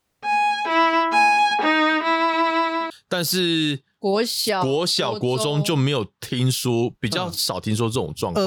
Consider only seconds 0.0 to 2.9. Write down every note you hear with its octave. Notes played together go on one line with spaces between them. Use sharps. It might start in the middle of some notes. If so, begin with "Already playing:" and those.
G#5
E4
G#5
D#4
E4